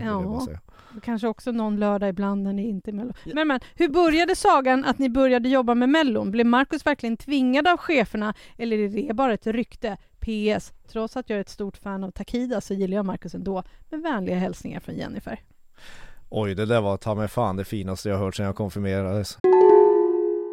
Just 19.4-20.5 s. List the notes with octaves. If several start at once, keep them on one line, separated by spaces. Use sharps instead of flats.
F#4
A5
G#4
F4